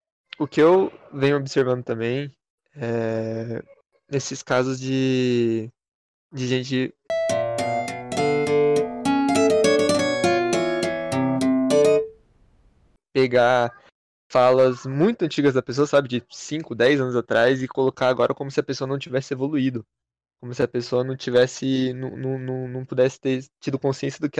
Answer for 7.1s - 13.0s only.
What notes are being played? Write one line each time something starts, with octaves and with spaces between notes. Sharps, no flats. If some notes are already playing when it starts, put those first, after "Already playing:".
Already playing: E5
A#2
B2 F5
B2
E5
D3 F5
D3
B2
C#4
F5
A2 E5
D#5
D4 C#5
C#5
D5
B2 C#5
F4
E3 C#5
E3
C3
C3
D3 D5
D#5